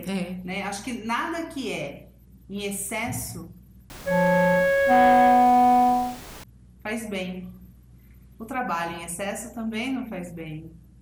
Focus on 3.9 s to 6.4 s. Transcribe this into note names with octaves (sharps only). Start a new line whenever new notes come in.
F3 C#5
B3